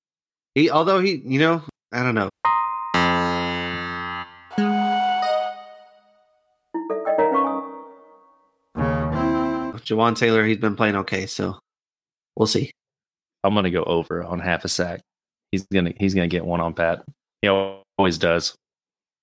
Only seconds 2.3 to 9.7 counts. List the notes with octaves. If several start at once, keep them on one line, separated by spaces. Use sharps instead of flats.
A#5 C6 D#6
F2
G#3 F#5
D#5
D#4 E4
A4 D5 E5
D5 D#5 G5 E6
D#4 A#4 C#5 E5 F5 A#5
C#4 B4 F5 C#6
G#5 D#6
D#2 C#3
C4 E4